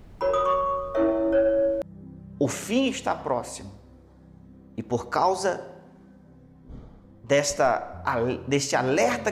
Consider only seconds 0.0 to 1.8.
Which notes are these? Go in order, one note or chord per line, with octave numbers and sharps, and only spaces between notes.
F#4 A#4 C#5 B5
D#6
C#6
C#4 E4 A#4 C#5 E5
C#5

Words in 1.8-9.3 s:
o fim está próximo e por causa desta, deste alerta